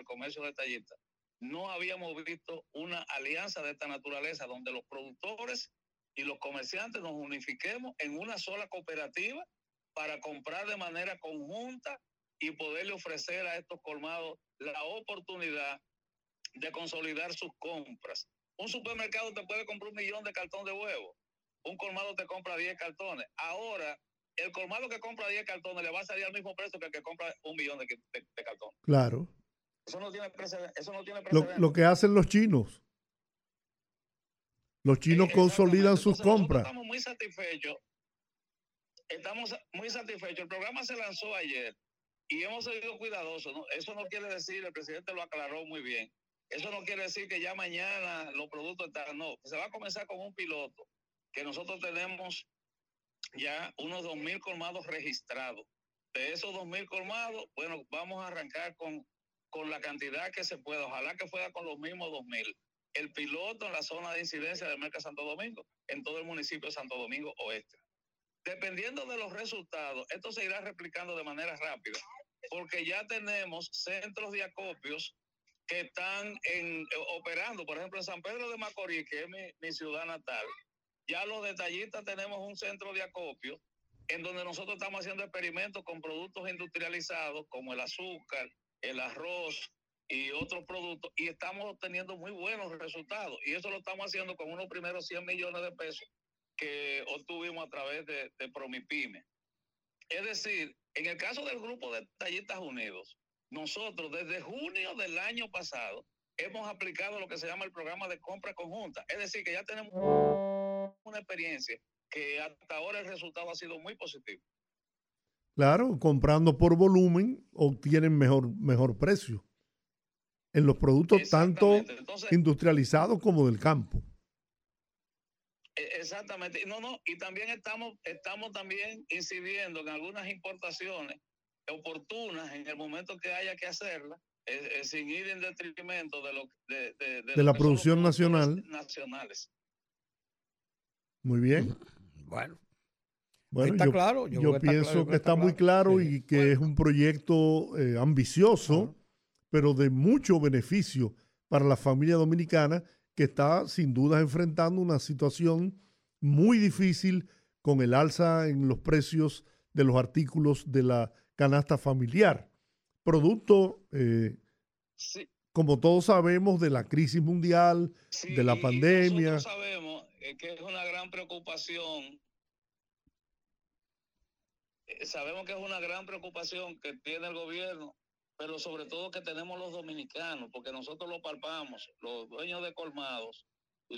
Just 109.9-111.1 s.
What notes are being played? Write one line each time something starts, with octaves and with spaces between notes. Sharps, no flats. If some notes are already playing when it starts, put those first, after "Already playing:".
F#3
D2 D3 G3